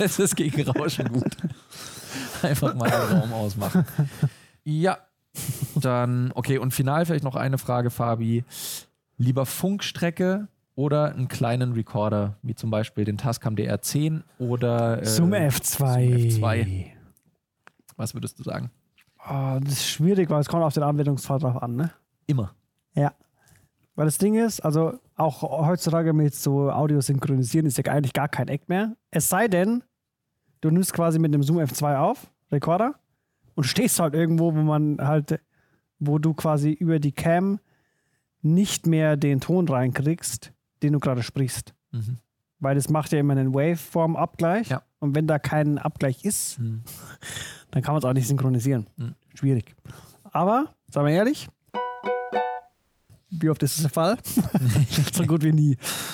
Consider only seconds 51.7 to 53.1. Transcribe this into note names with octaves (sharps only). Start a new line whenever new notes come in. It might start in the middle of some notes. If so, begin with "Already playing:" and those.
B4 F#5 B5
B4 F#5 B5
B4 D5 F#5 A5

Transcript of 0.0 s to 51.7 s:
Das ist gegen Rauschen gut. Einfach mal den Raum ausmachen. Ja, dann, okay, und final vielleicht noch eine Frage, Fabi. Lieber Funkstrecke oder einen kleinen Recorder, wie zum Beispiel den Tascam DR10 oder äh, Zoom F2. Zoom F2. Was würdest du sagen? Oh, das ist schwierig, weil es kommt auf den Anwendungsfall drauf an. Ne? Immer. Ja. Weil das Ding ist, also auch heutzutage mit so Audio synchronisieren ist ja eigentlich gar kein Act mehr. Es sei denn, du nimmst quasi mit einem Zoom F2 auf, Recorder, und stehst halt irgendwo, wo man halt, wo du quasi über die Cam nicht mehr den Ton reinkriegst, den du gerade sprichst. Mhm. Weil das macht ja immer einen Waveform-Abgleich. Ja. Und wenn da kein Abgleich ist, Mhm. dann kann man es auch nicht synchronisieren. Mhm. Schwierig. Aber, sagen wir ehrlich,